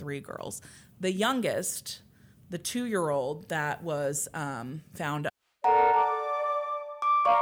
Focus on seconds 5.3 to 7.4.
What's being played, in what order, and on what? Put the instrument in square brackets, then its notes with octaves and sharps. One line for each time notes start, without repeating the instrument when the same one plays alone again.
[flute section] A4 A#4 D5 [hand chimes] F#5 A#5
[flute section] D5 D6 [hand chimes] A5
[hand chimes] D6
[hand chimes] D5 C#6 [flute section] F5 A#5